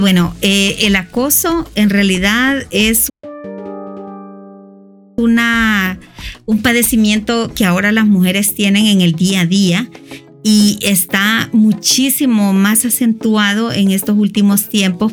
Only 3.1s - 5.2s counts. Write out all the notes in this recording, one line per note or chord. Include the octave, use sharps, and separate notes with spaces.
D4 D5
G3 A#4
G#4
D4 G4
G3
G4
G3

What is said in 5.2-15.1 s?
una, un padecimiento que ahora las mujeres tienen en el día a día y está muchísimo más acentuado en estos últimos tiempos